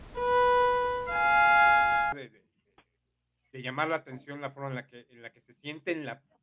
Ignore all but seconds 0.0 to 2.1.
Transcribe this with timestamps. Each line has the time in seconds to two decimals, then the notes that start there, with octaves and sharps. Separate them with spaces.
0.19 B4
1.11 F5 G#5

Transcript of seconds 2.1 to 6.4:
de, de, llamar la atención la forma en la que, en la que se siente en la